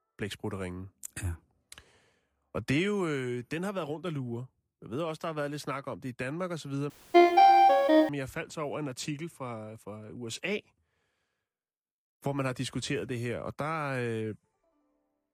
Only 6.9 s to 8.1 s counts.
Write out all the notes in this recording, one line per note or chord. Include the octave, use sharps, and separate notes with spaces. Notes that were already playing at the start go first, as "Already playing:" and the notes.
F4
G5
C#5
D#4